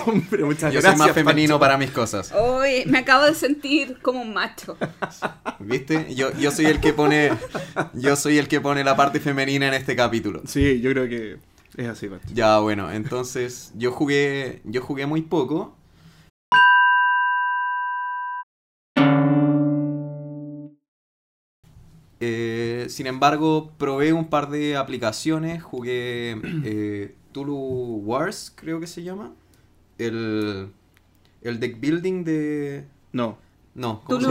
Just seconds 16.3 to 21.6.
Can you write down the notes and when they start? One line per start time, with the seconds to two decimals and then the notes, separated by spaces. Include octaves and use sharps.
16.52 B5 G6 F7
18.97 D3 C#4 D4